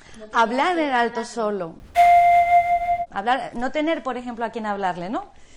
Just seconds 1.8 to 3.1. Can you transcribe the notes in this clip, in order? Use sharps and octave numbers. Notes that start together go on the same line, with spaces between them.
F5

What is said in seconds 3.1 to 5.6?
Hablar, no tener, por ejemplo, a quién hablarle, ¿no?